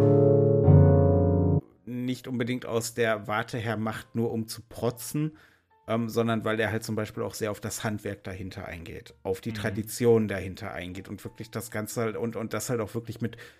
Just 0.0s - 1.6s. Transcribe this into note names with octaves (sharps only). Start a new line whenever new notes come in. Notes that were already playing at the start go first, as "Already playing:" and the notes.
Already playing: A2 D3 F#3 A3 D4 F4 G#4
F#2 D3 F3 B3 F#4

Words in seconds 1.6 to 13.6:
nicht unbedingt aus der Warte her macht, nur um zu protzen, ähm, sondern weil er halt zum Beispiel auch sehr auf das Handwerk dahinter eingeht, auf die mhm. Tradition dahinter eingeht und wirklich das Ganze halt und, und das halt auch wirklich mit